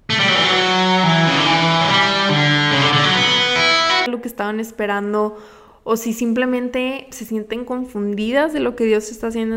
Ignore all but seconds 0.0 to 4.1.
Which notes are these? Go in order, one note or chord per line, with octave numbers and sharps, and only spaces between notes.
A3
G3
F#3
E3
F#3
E3
C#3
D3
E3
F#3
G3
D3
C#3
D3
D3
F#3
B3
E4
F#4